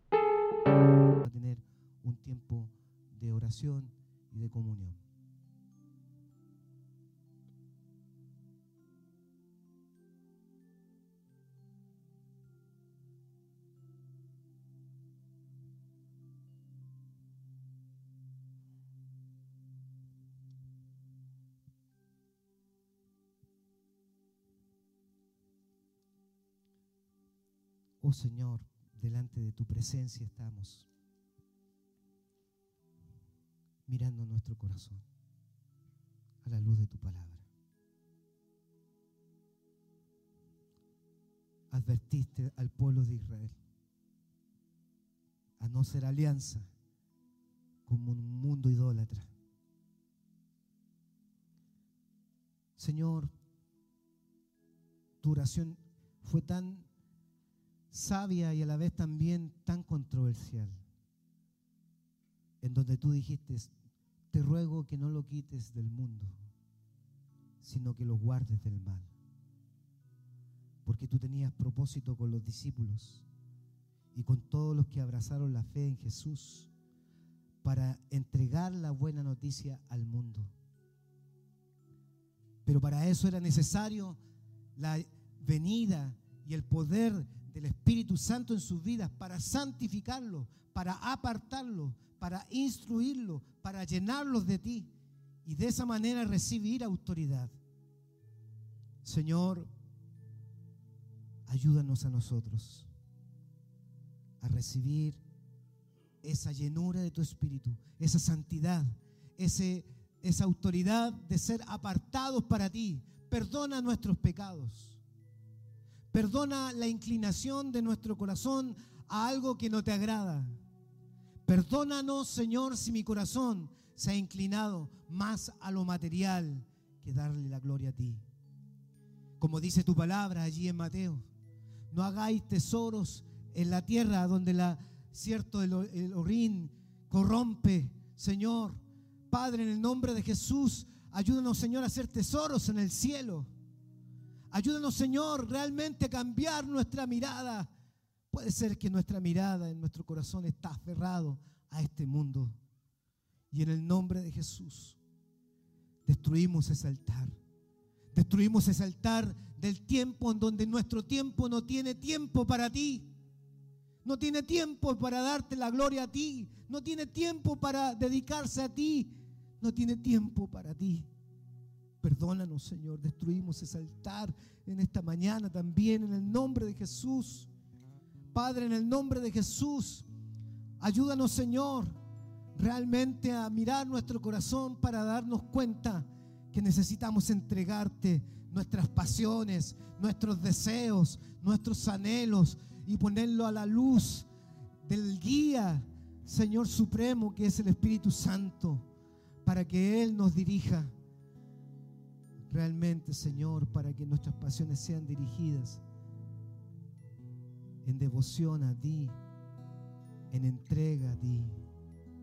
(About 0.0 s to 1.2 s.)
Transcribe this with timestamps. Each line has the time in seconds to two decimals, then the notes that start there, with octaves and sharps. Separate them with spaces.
0.12 G#4 A4
0.66 C#3 G3 A4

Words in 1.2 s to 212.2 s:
a tener un tiempo de oración y de comunión. Oh Señor, delante de tu presencia estamos mirando nuestro corazón a la luz de tu palabra. Advertiste al pueblo de Israel a no ser alianza con un mundo idólatra. Señor, tu oración fue tan sabia y a la vez también tan controversial en donde tú dijiste, te ruego que no lo quites del mundo, sino que lo guardes del mal. Porque tú tenías propósito con los discípulos y con todos los que abrazaron la fe en Jesús para entregar la buena noticia al mundo. Pero para eso era necesario la venida y el poder del Espíritu Santo en sus vidas para santificarlo, para apartarlo, para instruirlo, para llenarlos de ti y de esa manera recibir autoridad. Señor, ayúdanos a nosotros a recibir esa llenura de tu Espíritu, esa santidad, ese, esa autoridad de ser apartados para ti. Perdona nuestros pecados Perdona la inclinación de nuestro corazón a algo que no te agrada. Perdónanos, Señor, si mi corazón se ha inclinado más a lo material que darle la gloria a ti. Como dice tu palabra allí en Mateo, no hagáis tesoros en la tierra donde la cierto el, el orín corrompe, Señor. Padre, en el nombre de Jesús, ayúdanos, Señor, a hacer tesoros en el cielo Ayúdanos, Señor, realmente a cambiar nuestra mirada. Puede ser que nuestra mirada en nuestro corazón está aferrado a este mundo. Y en el nombre de Jesús, destruimos ese altar. Destruimos ese altar del tiempo en donde nuestro tiempo no tiene tiempo para ti. No tiene tiempo para darte la gloria a ti. No tiene tiempo para dedicarse a ti. No tiene tiempo para ti. Perdónanos, Señor. Destruimos ese altar en esta mañana también en el nombre de Jesús. Padre, en el nombre de Jesús, ayúdanos, Señor, realmente a mirar nuestro corazón para darnos cuenta que necesitamos entregarte nuestras pasiones, nuestros deseos, nuestros anhelos y ponerlo a la luz del guía, Señor Supremo, que es el Espíritu Santo, para que Él nos dirija realmente, Señor, para que nuestras pasiones sean dirigidas en devoción a ti, en entrega a ti.